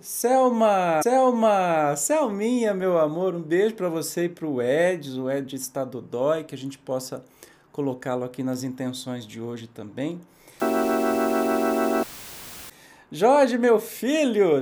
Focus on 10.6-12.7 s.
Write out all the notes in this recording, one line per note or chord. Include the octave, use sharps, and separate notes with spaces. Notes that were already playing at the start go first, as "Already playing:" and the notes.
A#3 C#4 E4 F#4 G4 E5